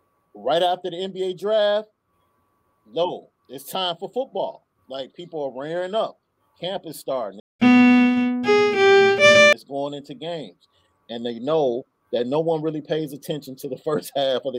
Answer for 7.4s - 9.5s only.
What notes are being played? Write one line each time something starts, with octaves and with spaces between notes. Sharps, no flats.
B3
G#4
G4
D5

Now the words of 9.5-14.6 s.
It's going into games. And they know that no one really pays attention to the first half of the